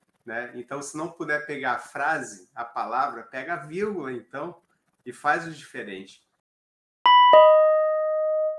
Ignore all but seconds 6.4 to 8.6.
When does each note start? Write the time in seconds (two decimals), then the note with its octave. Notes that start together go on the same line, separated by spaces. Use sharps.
7.06 B5
7.33 D#5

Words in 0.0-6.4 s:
Né? Então, se não puder pegar a frase, a palavra, pega a vírgula, então, e faz o diferente.